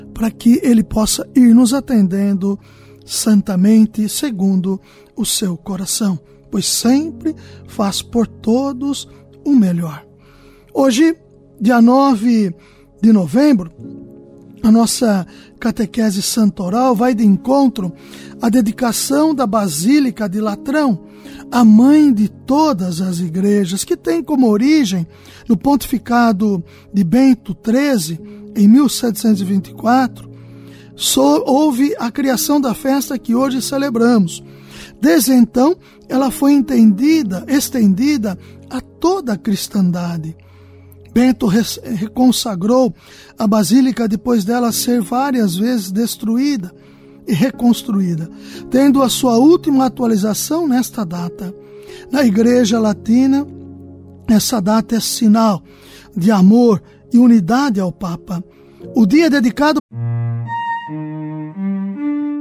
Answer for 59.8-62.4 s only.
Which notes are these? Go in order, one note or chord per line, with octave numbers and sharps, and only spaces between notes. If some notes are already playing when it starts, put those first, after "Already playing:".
A#2
A#5
D#3
G3
D4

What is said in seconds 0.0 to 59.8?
para que Ele possa ir nos atendendo santamente segundo o seu coração, pois sempre faz por todos o melhor. Hoje dia 9 de novembro, a nossa catequese santoral vai de encontro à dedicação da Basílica de Latrão, a mãe de todas as igrejas, que tem como origem, no pontificado de Bento XIII, em 1724, so, houve a criação da festa que hoje celebramos. Desde então, ela foi entendida, estendida a toda a cristandade. Bento reconsagrou a basílica depois dela ser várias vezes destruída. e reconstruída, tendo a sua última atualização nesta data. Na Igreja Latina, essa data é sinal de amor e unidade ao Papa. O dia é dedicado